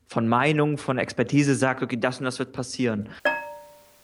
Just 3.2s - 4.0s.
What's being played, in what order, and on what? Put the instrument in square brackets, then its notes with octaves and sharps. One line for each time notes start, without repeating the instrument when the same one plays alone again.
[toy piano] D5 A#5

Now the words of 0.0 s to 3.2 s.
von Meinung, von Expertise sagt, okay, das und das wird passieren.